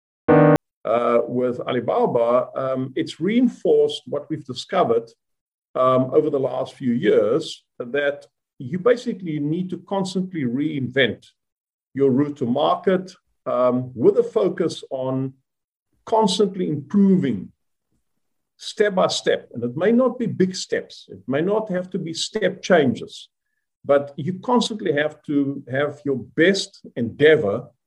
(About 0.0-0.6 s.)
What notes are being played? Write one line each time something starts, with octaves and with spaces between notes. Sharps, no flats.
D#3 B3 D4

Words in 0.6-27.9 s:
uh, with Alibaba, um, it's reinforced what we've discovered um, over the last few years that you basically need to constantly reinvent your route to market um, with a focus on constantly improving step by step. And it may not be big steps, it may not have to be step changes, but you constantly have to have your best endeavor